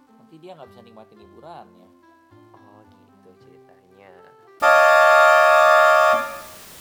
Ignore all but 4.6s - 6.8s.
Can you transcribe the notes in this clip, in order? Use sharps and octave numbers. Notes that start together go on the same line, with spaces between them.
C#5 D#5 F5 A5 D6 D#6